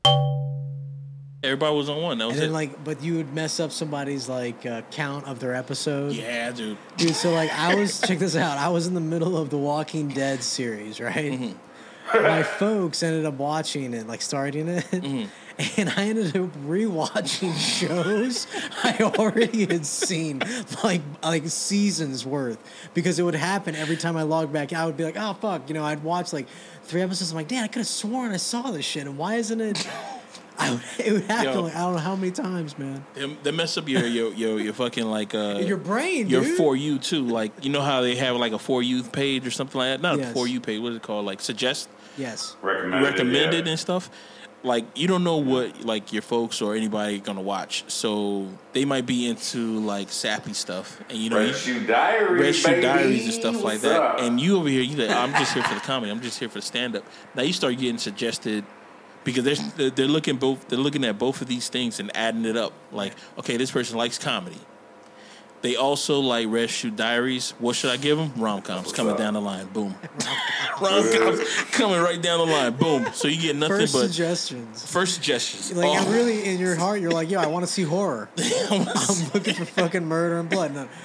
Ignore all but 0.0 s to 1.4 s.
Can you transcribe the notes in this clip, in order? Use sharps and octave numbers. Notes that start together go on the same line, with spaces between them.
C#3 D5 G5 G7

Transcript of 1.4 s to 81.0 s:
Everybody was on one. That was And then it. like, but you would mess up somebody's like uh, count of their episode. yeah, dude. Dude, so like I was check this out. I was in the middle of the Walking Dead series, right? Mm-hmm. My folks ended up watching it, like starting it, Mm-hmm. and I ended up rewatching shows I already had seen, like like seasons worth, because it would happen every time I logged back. I would be like, oh fuck, you know, I'd watch like three episodes. I'm like, damn, I could have sworn I saw this shit, and why isn't it? I would, it would happen Yo. like I don't know how many times, man. They, they mess up your your your, your fucking like uh Your brain, your dude. for you too. Like you know how they have like a for you page or something like that. Not Yes. a for you page. What is it called? Like suggest Yes. Recommended. recommended yeah. and stuff. Like you don't know what like your folks or anybody gonna watch, so they might be into like sappy stuff, and you know Red Shoe Diaries, Red Shoe. Diaries and stuff like What's that. up? And you over here, you like, I'm just here for the comedy. I'm just here for the stand up. Now you start getting suggested because they're they're- they're looking both they're looking at both of these things and adding it up. Like, okay, this person likes comedy. They also like Red Shoe Diaries. What should I give them? Rom coms coming up? down the line. Boom. Rom coms coming right down the line. Boom. So you get nothing First but suggestions. first suggestions. Like, Oh. really, in your heart, you're like, yo, I want to see horror. I'm looking for fucking murder and blood. No,